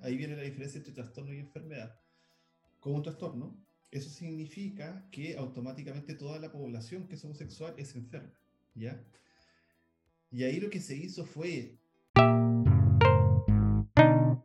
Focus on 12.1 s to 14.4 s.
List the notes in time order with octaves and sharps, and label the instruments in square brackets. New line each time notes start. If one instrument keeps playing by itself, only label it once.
[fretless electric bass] A#2 A#3 [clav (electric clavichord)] G4 E5
[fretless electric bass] F#2 A2 C#3
[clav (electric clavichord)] A#4 C5
[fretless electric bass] G#1 G#2
[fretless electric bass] B2 D3 [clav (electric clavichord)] D4 D#4